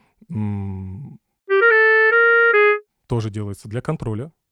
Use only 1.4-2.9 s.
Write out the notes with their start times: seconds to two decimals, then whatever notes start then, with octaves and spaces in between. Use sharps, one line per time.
1.50 G4
1.62 A#4
1.71 A4
2.12 A#4
2.53 G#4